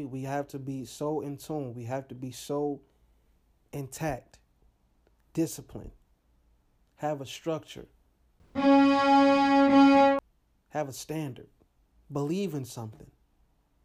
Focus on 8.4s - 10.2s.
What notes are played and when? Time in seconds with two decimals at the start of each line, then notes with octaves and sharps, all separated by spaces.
8.58 C#4
9.71 C#4